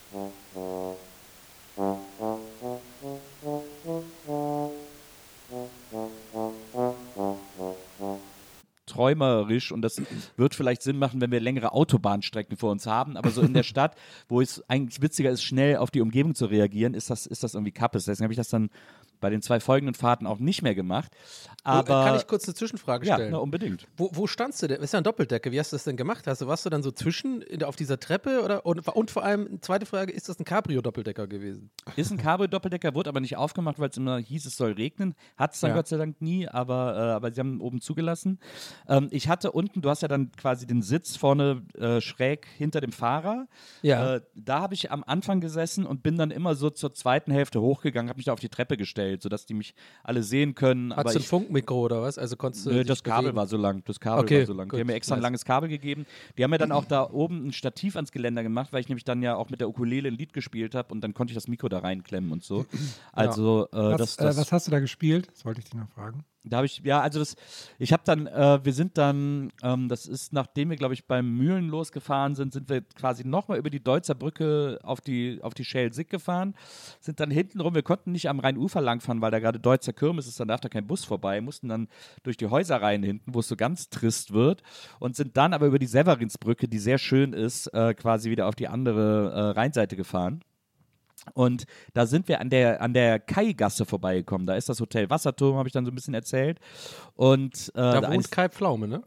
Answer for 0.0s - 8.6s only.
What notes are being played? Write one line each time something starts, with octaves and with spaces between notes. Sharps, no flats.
G2
F#2
G2
A2
B2
C#3
D3
E3
D3
B2
A2
A2
B2
G2
F#2
G2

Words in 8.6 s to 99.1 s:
träumerisch und das wird vielleicht Sinn machen, wenn wir längere Autobahnstrecken vor uns haben, aber so in der Stadt, wo es eigentlich witziger ist, schnell auf die Umgebung zu reagieren, ist das, ist das irgendwie Kappes. Deswegen habe ich das dann bei den zwei folgenden Fahrten auch nicht mehr gemacht. Aber Oh, Kann ich kurz eine Zwischenfrage ja, stellen? na, unbedingt. Wo, wo standst du denn? Das ist ja ein Doppeldecke. Wie hast du das denn gemacht? Hast du, warst du dann so zwischen auf dieser Treppe? Oder, und, und vor allem, zweite Frage, ist das ein Cabrio-Doppeldecker gewesen? Ist ein Cabrio-Doppeldecker, wurde aber nicht aufgemacht, weil es immer hieß, es soll regnen. Hat es dann Ja. Gott sei Dank nie, aber, äh, aber sie haben oben zugelassen. Ähm, ich hatte unten, du hast ja dann quasi den Sitz vorne äh, schräg hinter dem Fahrer. Ja. Äh, da habe ich am Anfang gesessen und bin dann immer so zur zweiten Hälfte hochgegangen, habe mich da auf die Treppe gestellt, sodass die mich alle sehen können. Hattest du ein Funkmikro oder was? Also konntest du Nö, das Kabel bewegen? war so lang. Das Kabel Okay, war so lang. gut, die haben mir extra ein nice. langes Kabel gegeben. Die haben mir dann auch da oben ein Stativ ans Geländer gemacht, weil ich nämlich dann ja auch mit der Ukulele ein Lied gespielt habe und dann konnte ich das Mikro da reinklemmen und so. Also äh, Was, das, äh, das, was hast du da gespielt? Das wollte ich dich noch fragen. Da habe ich, ja, also das, ich habe dann, äh, wir sind dann, ähm, das ist, nachdem wir, glaube ich, beim Mühlen losgefahren sind, sind wir quasi nochmal über die Deutzer Brücke auf die, auf die Schelsig gefahren, sind dann hinten rum, wir konnten nicht am Rheinufer langfahren, weil da gerade Deutzer Kirmes ist, dann darf da kein Bus vorbei, mussten dann durch die Häuserreihen hinten, wo es so ganz trist wird und sind dann aber über die Severinsbrücke, die sehr schön ist, äh, quasi wieder auf die andere äh, Rheinseite gefahren. Und da sind wir an der, an der Kai-Gasse vorbeigekommen. Da ist das Hotel Wasserturm, habe ich dann so ein bisschen erzählt. Und äh, Da eines, wohnt Kai Pflaume, ne?